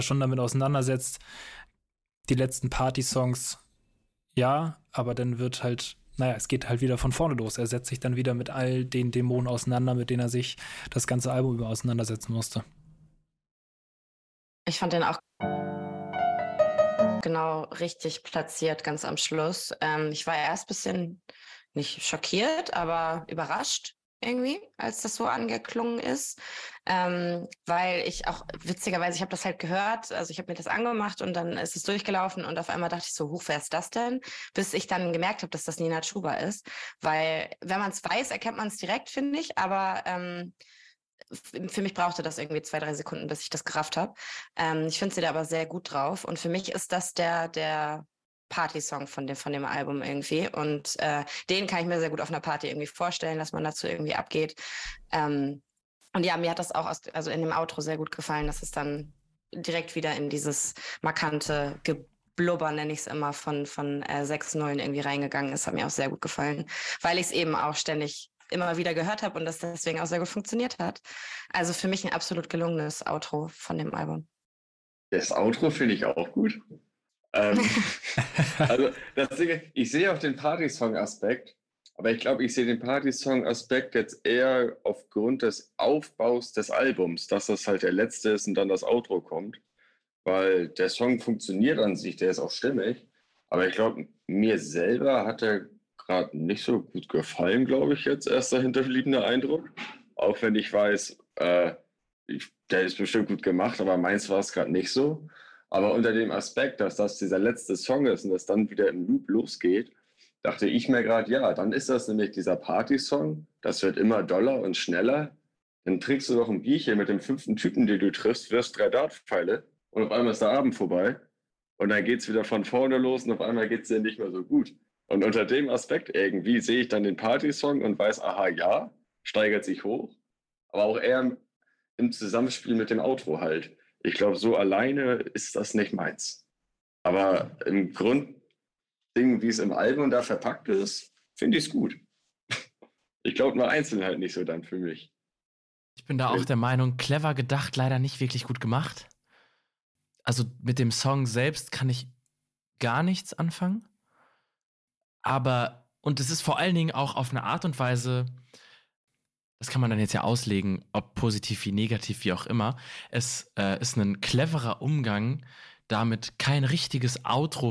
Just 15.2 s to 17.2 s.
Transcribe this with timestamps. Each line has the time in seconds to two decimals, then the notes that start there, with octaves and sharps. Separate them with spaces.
15.40 G2 D3 F3 F#5
16.13 F#5
16.19 F5
16.39 E5
16.59 D#5
16.78 D#5
16.98 A2 F#3 D#5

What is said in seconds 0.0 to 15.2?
schon damit auseinandersetzt, die letzten Party-Songs ja, aber dann wird halt, naja, es geht halt wieder von vorne los. Er setzt sich dann wieder mit all den Dämonen auseinander, mit denen er sich das ganze Album über auseinandersetzen musste. Ich fand den auch